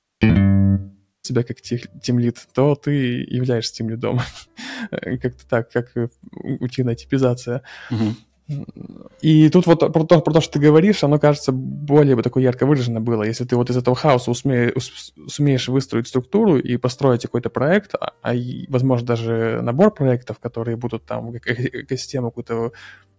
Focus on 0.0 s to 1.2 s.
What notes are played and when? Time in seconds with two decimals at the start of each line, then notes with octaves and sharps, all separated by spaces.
0.23 A2
0.29 E2
0.36 G2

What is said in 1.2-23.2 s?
себя как тем лид, то ты являешься тем лидом. Как-то так, как утиная типизация. И тут вот про то, про то, что ты говоришь, оно, кажется, более бы такое ярко выражено было. Если ты вот из этого хаоса усме, сумеешь выстроить структуру и построить какой-то проект, а, а возможно, даже набор проектов, которые будут там экосистему какую-то